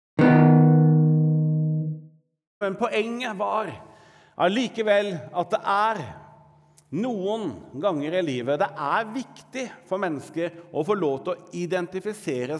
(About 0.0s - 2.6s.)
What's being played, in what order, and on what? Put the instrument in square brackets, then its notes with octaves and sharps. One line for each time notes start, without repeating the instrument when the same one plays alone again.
[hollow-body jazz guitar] D#3 B3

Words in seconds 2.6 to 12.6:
Men poenget var allikevel at det er noen ganger i livet det er viktig for mennesker å få lov til å identifisere